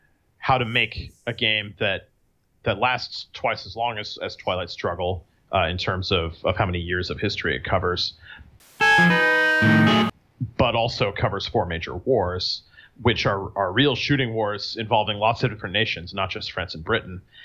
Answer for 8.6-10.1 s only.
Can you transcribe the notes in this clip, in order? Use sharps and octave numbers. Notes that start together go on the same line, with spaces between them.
A4 G#5
F3
D#4 B4
A2 D#3
F#3 A3 G#4